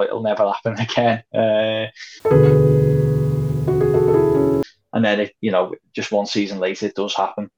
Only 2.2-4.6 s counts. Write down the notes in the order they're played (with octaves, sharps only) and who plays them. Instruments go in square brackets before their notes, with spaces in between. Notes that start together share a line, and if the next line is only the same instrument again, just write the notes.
[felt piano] A4
E1 D2 D3 G#4 B4
F#4
G#4
F#4 A4
A4
E4 G#4
C#4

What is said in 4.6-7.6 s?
and then, it, you know, just one season later, it does happen.